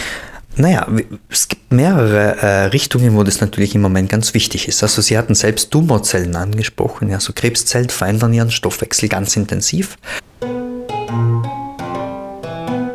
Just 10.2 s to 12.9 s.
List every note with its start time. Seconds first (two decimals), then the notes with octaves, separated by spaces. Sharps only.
10.42 B3
10.89 G#4
11.08 A#2
11.44 C#4
11.79 F2
11.95 G3
12.43 E3
12.67 B3